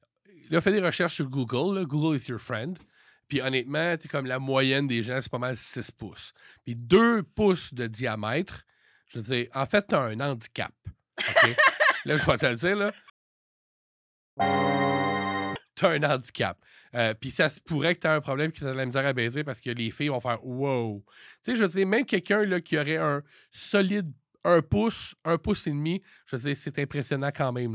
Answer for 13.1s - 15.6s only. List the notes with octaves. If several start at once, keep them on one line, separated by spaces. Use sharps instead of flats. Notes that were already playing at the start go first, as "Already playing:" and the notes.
G2 C#3 F5 G5 C6 A#6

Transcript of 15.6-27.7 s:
t'as un handicap. Euh, puis ça se pourrait que t'aies un problème, que t'as de la misère à baiser parce que les filles vont faire «wow». Tu sais, je veux dire, même quelqu'un qui aurait un solide un pouce, un pouce et demi, je veux dire, c'est impressionnant quand même.